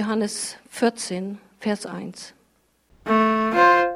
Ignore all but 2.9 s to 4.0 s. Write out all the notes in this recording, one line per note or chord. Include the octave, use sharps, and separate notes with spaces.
A3
F4 C5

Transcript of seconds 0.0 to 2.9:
Johannes 14, Vers 1.